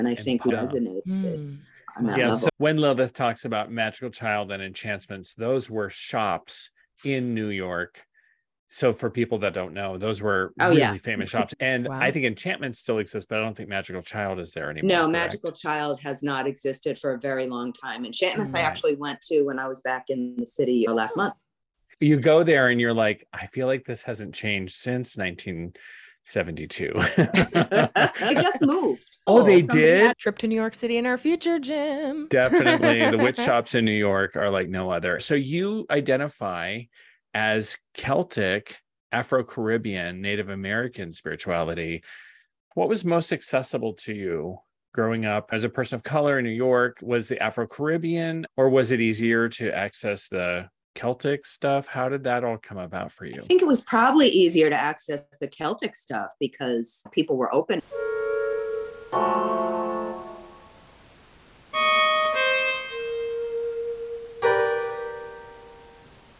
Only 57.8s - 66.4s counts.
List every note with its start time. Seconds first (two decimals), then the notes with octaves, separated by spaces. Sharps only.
57.92 A4 A#4 C#5
59.12 F3 F#3 G#3 A3
61.74 D#5 C#6
62.34 C5
62.91 A#4
64.42 G4 A#4 B4 D5 G5